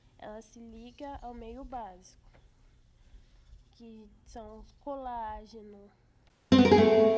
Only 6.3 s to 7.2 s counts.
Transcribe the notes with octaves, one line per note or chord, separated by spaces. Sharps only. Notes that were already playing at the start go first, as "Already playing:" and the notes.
C4
B3
A#4
G#4
A3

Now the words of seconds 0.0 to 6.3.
ela se liga ao meio básico, que são colágeno,